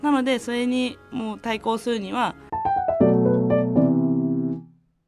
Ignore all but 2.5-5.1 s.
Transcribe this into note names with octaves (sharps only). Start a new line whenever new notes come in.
A5
G5
F#5
E5
B2 F#3 A3 D5
B4
D5
C3 E3 B3 D5